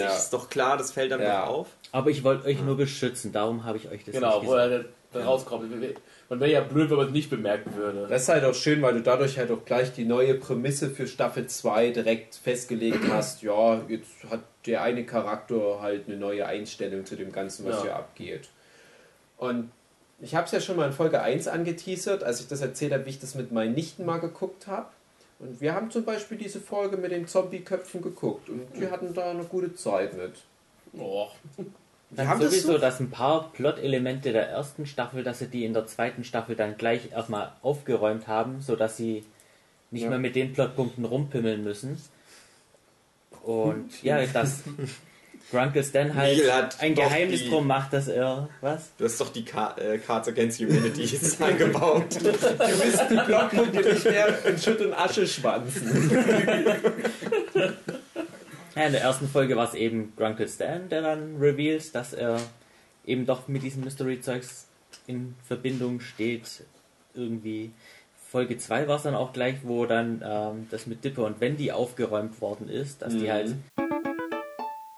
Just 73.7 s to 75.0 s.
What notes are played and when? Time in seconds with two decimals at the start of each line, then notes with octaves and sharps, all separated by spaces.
73.78 C#4 E4
73.91 D4
74.05 C#4 E4
74.19 B4
74.32 A4 D5
74.59 A5